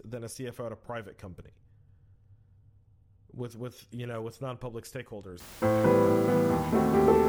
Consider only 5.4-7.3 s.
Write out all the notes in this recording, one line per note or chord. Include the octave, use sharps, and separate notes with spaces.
A2 C5
E3 G3 B3 B4
A2
E3 G3 B3
D#2
D#3 A3 C4 F#4
D#2 G4
A4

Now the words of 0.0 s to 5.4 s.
than a cfo at a private company with with you know with non-public stakeholders.